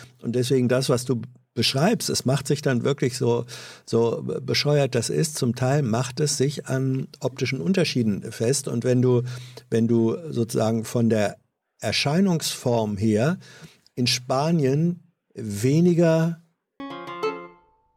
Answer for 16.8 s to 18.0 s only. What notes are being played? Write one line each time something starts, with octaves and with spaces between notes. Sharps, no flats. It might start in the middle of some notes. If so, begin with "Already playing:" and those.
Already playing: C#4
F3
F3
C#4 A4